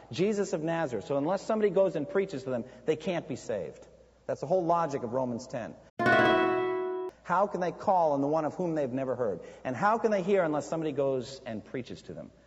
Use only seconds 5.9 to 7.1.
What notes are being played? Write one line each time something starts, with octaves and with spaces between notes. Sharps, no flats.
F4
F#4
E5
E4
E5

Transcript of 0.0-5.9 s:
Jesus of Nazareth. So unless somebody goes and preaches to them, they can't be saved. That's the whole logic of Romans 10.